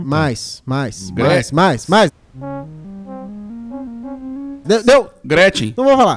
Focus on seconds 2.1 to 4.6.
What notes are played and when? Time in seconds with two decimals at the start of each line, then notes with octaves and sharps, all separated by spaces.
2.33 C3
2.42 C#3 C#4
2.63 D#3
2.84 G3
3.06 G3 C4
3.20 G3
3.28 G#3
3.50 A#3
3.71 C4 C#4
3.87 A#3
4.03 C4 C#4
4.20 C4
4.36 C#4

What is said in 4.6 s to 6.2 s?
Deu, deu. Gretchen. Não vou falar.